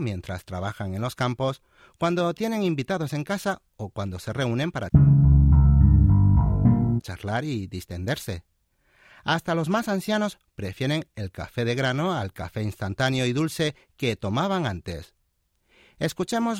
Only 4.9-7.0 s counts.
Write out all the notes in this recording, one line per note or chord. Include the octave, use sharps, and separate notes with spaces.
C#3 E3 G#3
C#2
C#2
G2
G1
G1
A#2 G3 A#3